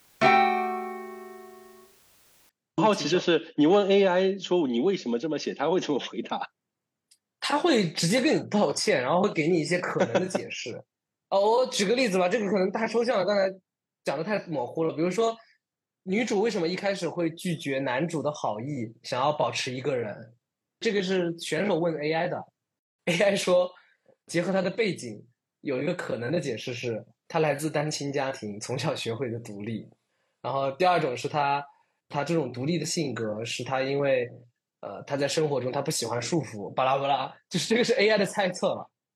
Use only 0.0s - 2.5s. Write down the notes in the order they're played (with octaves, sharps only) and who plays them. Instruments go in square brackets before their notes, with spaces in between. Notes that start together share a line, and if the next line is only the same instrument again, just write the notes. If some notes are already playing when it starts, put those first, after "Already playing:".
[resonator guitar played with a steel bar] A3 F#4 G4 G5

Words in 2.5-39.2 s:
好奇就是你问 AI 说你为什么这么写，他会怎么回答？他会直接跟你道歉，然后会给你一些可能的解释。哦，我举个例子吧，这个可能太抽象了，刚才讲的太模糊了。比如说，女主为什么一开始会拒绝男主的好意，想要保持一个人？这个是选手问 AI 的，AI 说。结合他的背景，有一个可能的解释是，他来自单亲家庭， 从小学会的独立。然后第二种是他，他这种独立的性格是他因为，呃，他在生活中他不喜欢束缚，巴拉巴拉，就是这个是 AI 的猜测了，